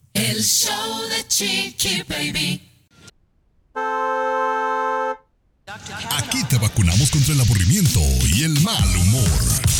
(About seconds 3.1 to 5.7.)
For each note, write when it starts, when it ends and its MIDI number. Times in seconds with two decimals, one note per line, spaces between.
3.76 5.11 60
3.76 5.11 69
3.76 5.11 72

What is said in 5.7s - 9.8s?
Aquí te vacunamos contra el aburrimiento y el mal humor.